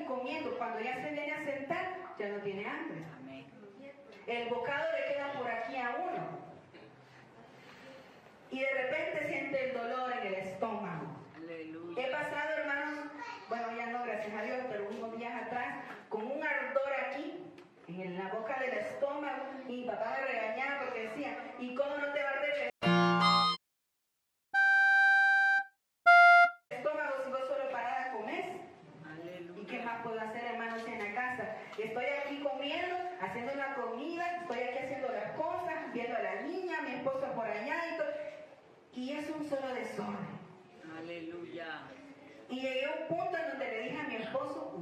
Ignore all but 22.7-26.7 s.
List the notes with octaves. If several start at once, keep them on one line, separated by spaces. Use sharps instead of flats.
A#2 F3 F4 F7
C6 D#6
G5
F5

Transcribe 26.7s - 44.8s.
estómago si vos solo parada comes? Aleluya. ¿Y qué más puedo hacer, hermanos, en la casa? Estoy aquí comiendo, haciendo una comida, estoy aquí haciendo las cosas, viendo a la niña, mi esposo por allá y todo. Y es un solo desorden. Aleluya. Y llegué a un punto en donde le dije a mi esposo,